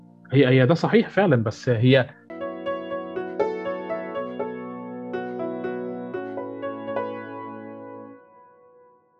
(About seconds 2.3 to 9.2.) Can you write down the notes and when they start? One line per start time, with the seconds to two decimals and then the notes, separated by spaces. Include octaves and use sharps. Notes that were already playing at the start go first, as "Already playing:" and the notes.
Already playing: F#2 F#3 B3 E4 E5
2.41 C#5
2.66 C#5
2.90 C#5
3.16 F#4
3.40 A4
3.65 C#5
3.90 E5
4.15 B2 F#3 B3 C#5
4.39 A4
5.13 F#4
5.39 E4
5.64 F#4
6.14 A2 A3 C#4 F#4
6.37 B4
6.62 C#5
6.87 C#5
6.96 B4